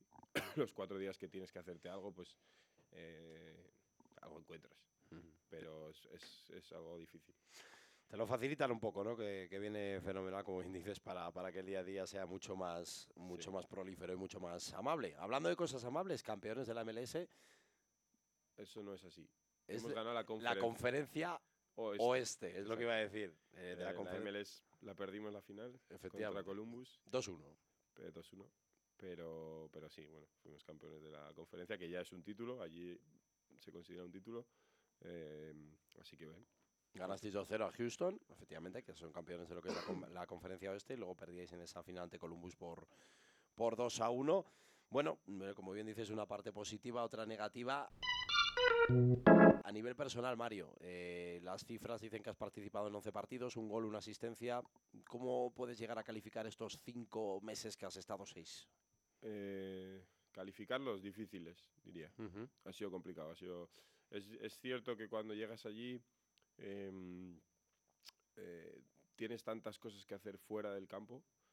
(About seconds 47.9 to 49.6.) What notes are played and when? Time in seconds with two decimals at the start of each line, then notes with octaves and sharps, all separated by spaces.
48.03 B5
48.29 D6 F6
48.57 B4 B5
48.70 A#4
48.89 B2
49.27 F3 G#3 A3 C#4 E4